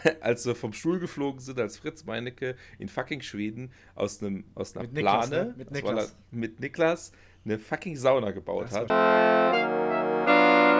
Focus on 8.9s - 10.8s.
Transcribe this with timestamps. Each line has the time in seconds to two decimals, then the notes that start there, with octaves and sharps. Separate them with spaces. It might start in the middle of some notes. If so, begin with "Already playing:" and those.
Already playing: F3 A3 C4 F4
9.50 D#3 F#3 A#3 C#4 F5
9.88 E5
10.25 F#3 B3 D4 F4 F5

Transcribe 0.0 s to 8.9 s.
als wir vom Stuhl geflogen sind, als Fritz Meinecke in fucking Schweden aus, einem, aus einer Mit Niklas, Plane, ne? Mit Niklas. mit Niklas eine fucking Sauna gebaut Das hat.